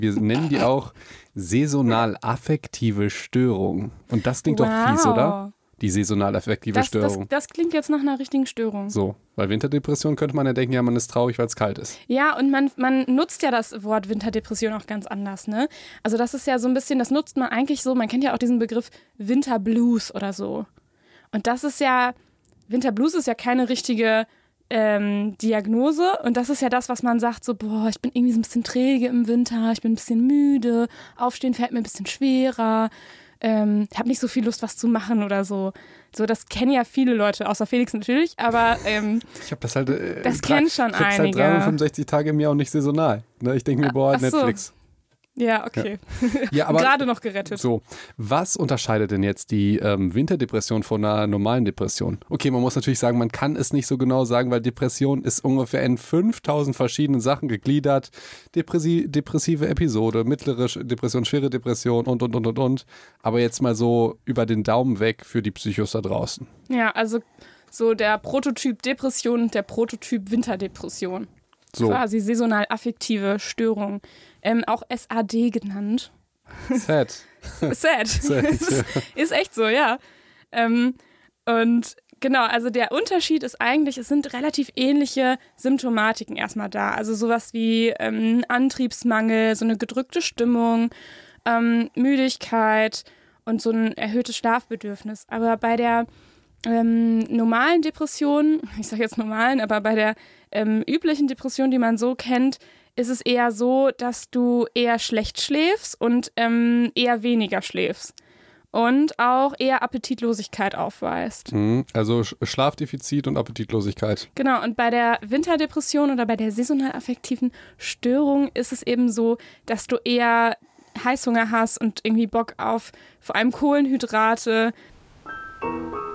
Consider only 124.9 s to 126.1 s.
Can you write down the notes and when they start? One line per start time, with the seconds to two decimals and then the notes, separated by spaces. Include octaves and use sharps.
125.26 E6 G6
125.62 E2 A#4 A#5 C#6 E7
125.92 G#4 C#6 D#6 E6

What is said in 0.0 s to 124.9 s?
Wir nennen die auch saisonal affektive Störung. Und das klingt doch fies, Wow. oder? Die saisonal affektive Das, das, Störung. das klingt jetzt nach einer richtigen Störung. So, weil Winterdepression könnte man ja denken, ja, man ist traurig, weil es kalt ist. Ja, und man, man nutzt ja das Wort Winterdepression auch ganz anders, ne? Also das ist ja so ein bisschen, das nutzt man eigentlich so, man kennt ja auch diesen Begriff Winterblues oder so. Und das ist ja, Winterblues ist ja keine richtige ähm, Diagnose und das ist ja das, was man sagt, so, boah, ich bin irgendwie so ein bisschen träge im Winter, ich bin ein bisschen müde, aufstehen fällt mir ein bisschen schwerer, ähm, habe nicht so viel Lust, was zu machen oder so. So, das kennen ja viele Leute, außer Felix natürlich, aber ähm, Ich habe das halt. Äh, Das kennen schon ich einige. halt 365 Tage im Jahr und nicht saisonal. Ne? Ich denke mir, boah, Ach so. Netflix. Ja, okay. Ja, aber Gerade noch gerettet. so, was unterscheidet denn jetzt die ähm, Winterdepression von einer normalen Depression? Okay, man muss natürlich sagen, man kann es nicht so genau sagen, weil Depression ist ungefähr in 5000 verschiedenen Sachen gegliedert. Depressi depressive Episode, mittlere Depression, schwere Depression und, und, und, und, und. Aber jetzt mal so über den Daumen weg für die Psychos da draußen. Ja, also so der Prototyp Depression und der Prototyp Winterdepression. So, Quasi saisonal affektive Störung. Ähm, auch SAD genannt. sad. Sad. Sad, ist, ist echt so, ja. Ähm, und genau, also der Unterschied ist eigentlich, es sind relativ ähnliche Symptomatiken erstmal da. Also sowas wie ähm, Antriebsmangel, so eine gedrückte Stimmung, ähm, Müdigkeit und so ein erhöhtes Schlafbedürfnis. Aber bei der ähm, normalen Depression, ich sage jetzt normalen, aber bei der ähm, üblichen Depression, die man so kennt, ist es eher so, dass du eher schlecht schläfst und ähm, eher weniger schläfst. Und auch eher Appetitlosigkeit aufweist. Mhm. Also Sch- Schlafdefizit und Appetitlosigkeit. Genau, und bei der Winterdepression oder bei der saisonal affektiven Störung ist es eben so, dass du eher Heißhunger hast und irgendwie Bock auf vor allem Kohlenhydrate.